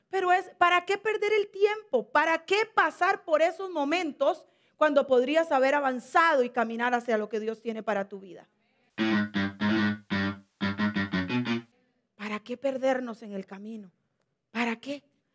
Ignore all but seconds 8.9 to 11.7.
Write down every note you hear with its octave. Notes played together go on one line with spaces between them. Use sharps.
A2
G#2
G2
G#2
A2
G#2
G2
G2
G#2
G2
F#2
B2
A#2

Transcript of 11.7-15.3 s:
¿Para qué perdernos en el camino? ¿Para qué?